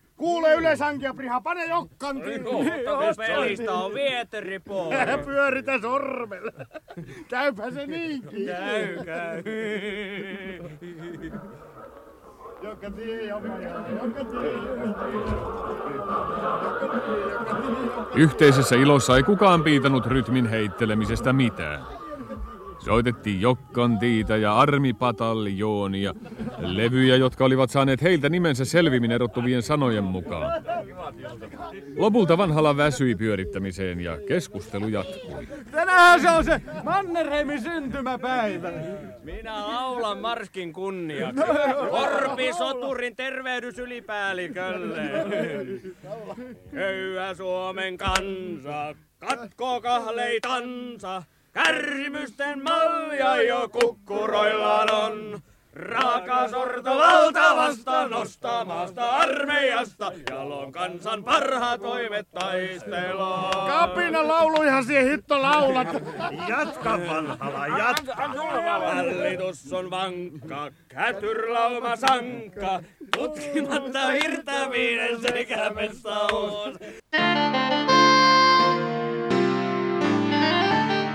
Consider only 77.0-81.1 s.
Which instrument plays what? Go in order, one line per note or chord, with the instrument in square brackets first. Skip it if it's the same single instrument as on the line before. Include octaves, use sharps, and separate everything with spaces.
[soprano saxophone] D#4
[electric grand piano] D3 F3 A3 [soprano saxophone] F4
[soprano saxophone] D4
C4
D4
[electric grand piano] D3 A3 D4 F4 [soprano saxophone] C5
[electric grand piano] D#3 A#3 F4
C3 G3 C4 F4
A2 G3 D4
[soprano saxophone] D4
D#4
F4
G4
[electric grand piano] D3 A3 D#4 [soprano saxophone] A4
[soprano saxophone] G4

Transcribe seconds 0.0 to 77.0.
Kuule yleisankia, Priha, pane jokkan Pelistä on vieteri pyöritä sormella. Käypä se niinkin. Käy, käy. Joka tie, joka jää, joka tie. Yhteisessä ilossa ei kukaan piitannut rytmin heittelemisestä mitään. Soitettiin Jokkantiita ja armipataljonia, levyjä, jotka olivat saaneet heiltä nimensä selvimmin erottuvien sanojen mukaan. Lopulta vanhalla väsyi pyörittämiseen ja keskustelu jatkui. Tänään se on se Mannerheimin syntymäpäivä. Minä laulan Marskin kunniaksi. Korpi soturin tervehdys ylipäällikölle. Köyhä Suomen kansa, katko kahleitansa. Kärsimysten malja jo kukkuroillaan on. Raaka sorto valtavasta nostamasta armeijasta, jalon kansan parhaat toimet taistelua. Kapina lauluihan siihen hitto laulat. Jatka vanhala, jatka! Hallitus on vankka, kätyrlauma sankka, tutkimatta hirtäminen sekä mestaus.